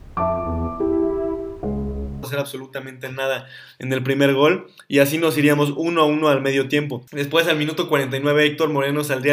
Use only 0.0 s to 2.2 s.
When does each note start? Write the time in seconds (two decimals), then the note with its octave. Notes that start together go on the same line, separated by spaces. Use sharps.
0.17 F2 E5 A5 D6
0.46 E2
0.80 E4 G4
1.63 C#2 G#3